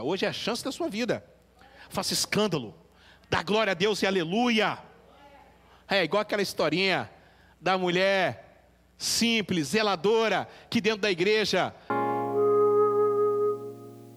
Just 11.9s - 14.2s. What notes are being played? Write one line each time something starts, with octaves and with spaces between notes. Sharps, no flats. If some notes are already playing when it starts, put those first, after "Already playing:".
Already playing: A#2 G#3 C#4 F4
G#4